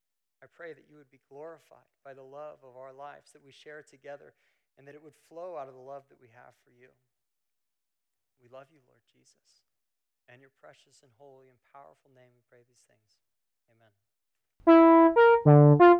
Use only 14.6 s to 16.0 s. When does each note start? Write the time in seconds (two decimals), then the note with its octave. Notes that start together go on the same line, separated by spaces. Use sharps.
14.67 E4
15.16 A#4
15.45 D3
15.80 F4